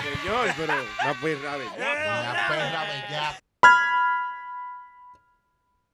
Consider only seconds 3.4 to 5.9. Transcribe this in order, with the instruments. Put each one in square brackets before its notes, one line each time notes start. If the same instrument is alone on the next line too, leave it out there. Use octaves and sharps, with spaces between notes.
[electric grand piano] B5 F6 G#6